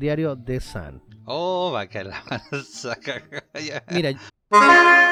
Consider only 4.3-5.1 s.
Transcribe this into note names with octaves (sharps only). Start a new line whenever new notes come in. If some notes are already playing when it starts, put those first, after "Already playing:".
G#3
C#4
F4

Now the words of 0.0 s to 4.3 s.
diario The Sun. Oh, va a caer la mansa cagada, ya. Mira,